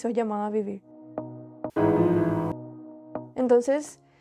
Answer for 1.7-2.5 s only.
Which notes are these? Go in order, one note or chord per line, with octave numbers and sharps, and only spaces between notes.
A1 G#2 E3 G#3
F3
E3